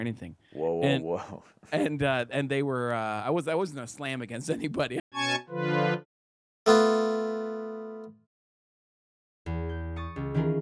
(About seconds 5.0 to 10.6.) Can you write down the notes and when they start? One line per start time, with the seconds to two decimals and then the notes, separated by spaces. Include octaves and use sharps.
5.14 B2 C#4 G#5 A5 C#6 G#6
5.49 D3 F3 F4 B4
6.66 A3 B3 F4
9.46 E2
9.69 G6
9.96 C#6 D#6 A6
10.16 C#2
10.34 D#3 E3 C#4 F4 G#4 A#4